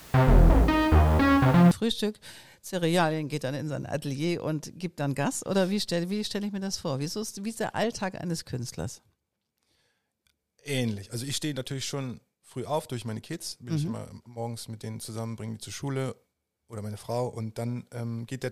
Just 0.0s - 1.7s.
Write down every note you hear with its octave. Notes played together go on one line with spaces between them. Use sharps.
C3
E1
A1
D#4
D#2
C#4
C3
F3